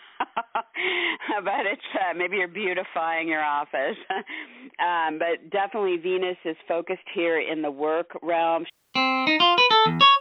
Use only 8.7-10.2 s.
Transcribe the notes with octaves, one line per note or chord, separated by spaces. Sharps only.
C4
D#4
F4
B4
A4
E2
C#5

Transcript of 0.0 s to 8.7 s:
know. but it's uh, maybe you're beautifying your office. um, but definitely Venus is focused here in the work realm.